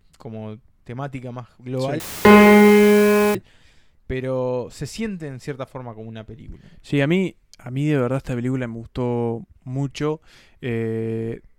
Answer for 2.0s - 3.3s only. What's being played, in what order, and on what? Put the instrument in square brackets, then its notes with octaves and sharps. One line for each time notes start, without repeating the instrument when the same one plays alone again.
[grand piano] G#3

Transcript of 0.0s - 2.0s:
como temática más global.